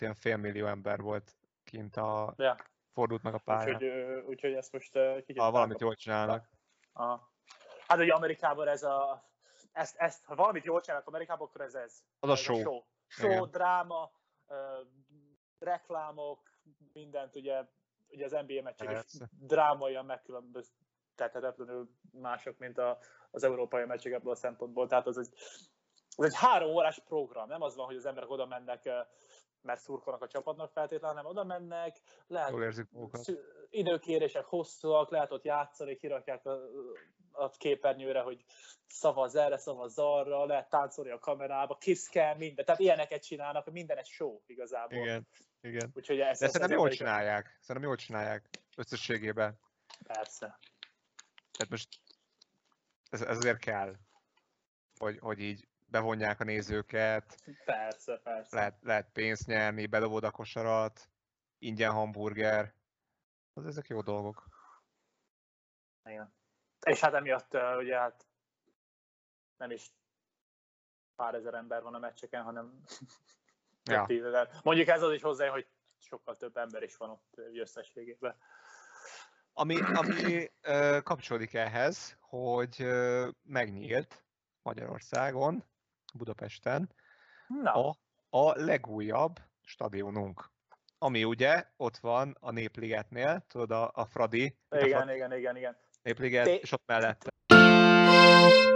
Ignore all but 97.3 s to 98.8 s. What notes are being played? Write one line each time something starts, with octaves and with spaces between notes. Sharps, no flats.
F3 A3 F4 F6
C5